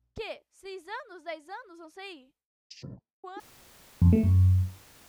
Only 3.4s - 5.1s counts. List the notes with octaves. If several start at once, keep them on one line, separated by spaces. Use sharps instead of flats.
F2
A3
F#2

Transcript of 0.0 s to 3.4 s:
Quê? Seis anos? Dez anos? Não sei. Quanto?